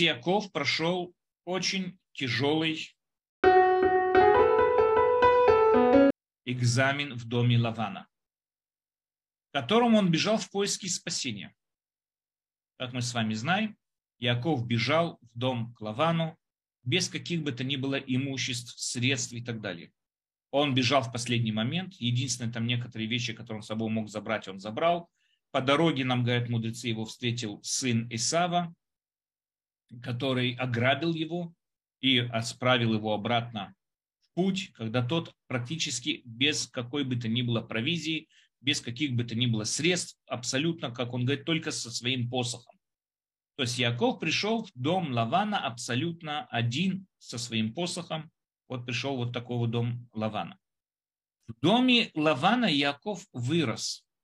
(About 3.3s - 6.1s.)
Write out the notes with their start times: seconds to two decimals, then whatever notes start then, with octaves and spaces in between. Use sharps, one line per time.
3.44 F#4
3.83 F#4
4.15 F#4
4.20 G#4
4.34 B4
4.39 A4
4.59 B4
4.78 A4
4.97 B4
5.22 B4
5.48 A4
5.74 B3
5.93 C#4